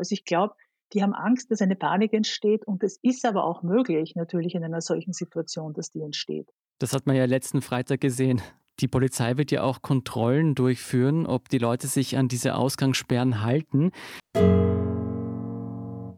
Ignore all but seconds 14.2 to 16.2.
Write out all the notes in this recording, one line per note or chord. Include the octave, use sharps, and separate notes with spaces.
F#2 A#2 C#3 F3 G#4 E5